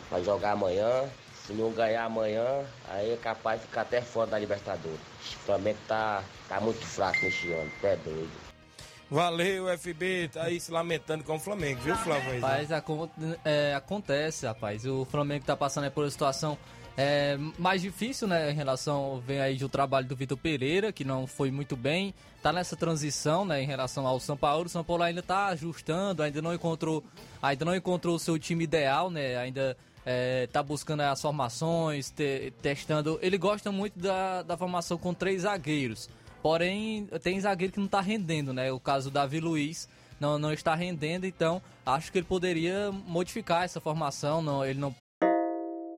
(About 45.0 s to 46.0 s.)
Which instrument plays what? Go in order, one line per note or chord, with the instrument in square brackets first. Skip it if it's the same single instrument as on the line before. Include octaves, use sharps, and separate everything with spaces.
[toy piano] E4 G4 A4 C5 D#5 F5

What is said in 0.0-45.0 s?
Vai jogar amanhã, se não ganhar amanhã, aí é capaz de ficar até fora da Libertadores. O Flamengo tá, tá muito fraco neste ano, até doido. Valeu, FB, tá aí se lamentando com o Flamengo, viu, Flávio? Rapaz, é, acontece, rapaz. O Flamengo tá passando aí por uma situação é, mais difícil, né, em relação, vem aí do trabalho do Vitor Pereira, que não foi muito bem, tá nessa transição, né, em relação ao São Paulo, o São Paulo ainda tá ajustando, ainda não encontrou, ainda não encontrou o seu time ideal, né, ainda é, tá buscando as formações, te- testando, ele gosta muito da, da formação com três zagueiros, porém, tem zagueiro que não tá rendendo, né, o caso do Davi Luiz, não, não está rendendo, então acho que ele poderia modificar essa formação, não, ele não,